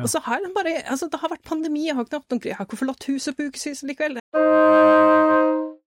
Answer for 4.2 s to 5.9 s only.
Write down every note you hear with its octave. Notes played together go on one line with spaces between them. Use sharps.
D#4 C5